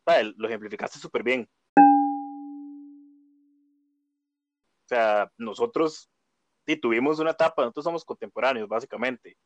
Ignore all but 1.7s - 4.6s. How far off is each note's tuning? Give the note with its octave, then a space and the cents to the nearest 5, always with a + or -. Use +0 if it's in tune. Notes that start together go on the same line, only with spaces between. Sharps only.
D4 -45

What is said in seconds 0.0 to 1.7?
lo ejemplificaste súper bien.